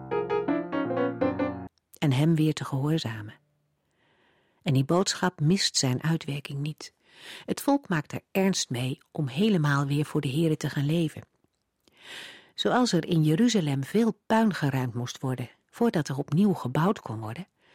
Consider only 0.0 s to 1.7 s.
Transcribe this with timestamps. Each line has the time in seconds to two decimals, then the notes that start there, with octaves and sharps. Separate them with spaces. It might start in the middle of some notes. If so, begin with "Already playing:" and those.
Already playing: C2
0.11 F3 G#4 A#4
0.30 G#4 A#4
0.48 F3 D4 E4
0.72 C#4 D#4
0.85 A#2
0.90 C4
0.97 B3 C#4
1.21 F#2 C4 D4
1.39 C4 D4